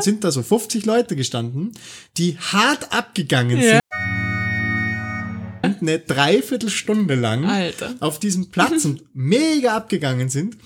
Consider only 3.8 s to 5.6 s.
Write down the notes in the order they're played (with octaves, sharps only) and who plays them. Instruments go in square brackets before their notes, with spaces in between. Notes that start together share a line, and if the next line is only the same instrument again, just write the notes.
[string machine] F#2 A2 [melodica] D#5 F#5